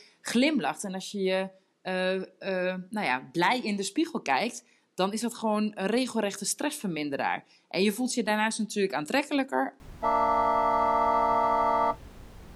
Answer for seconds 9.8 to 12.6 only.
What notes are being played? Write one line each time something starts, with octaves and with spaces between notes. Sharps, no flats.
A#3 D4 E5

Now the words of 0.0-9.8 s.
glimlacht en als je je uh, nou ja, blij in de spiegel kijkt, dan is dat gewoon een regelrechte stressverminderaar. En je voelt je daarnaast natuurlijk aantrekkelijker,